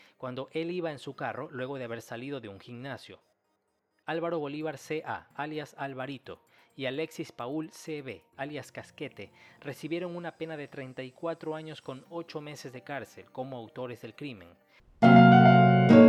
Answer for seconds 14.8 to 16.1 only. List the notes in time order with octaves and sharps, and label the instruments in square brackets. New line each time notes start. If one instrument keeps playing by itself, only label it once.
[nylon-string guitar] C3 F#3 A#3 [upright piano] F5
[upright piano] F5
F#5
F5
[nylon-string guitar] A#3 D#4 A4 C#5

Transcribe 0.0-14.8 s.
cuando él iba en su carro luego de haber salido de un gimnasio. Álvaro Bolívar C.A., alias Alvarito, y Alexis Paul C.B., alias Casquete, recibieron una pena de 34 años con 8 meses de cárcel como autores del crimen,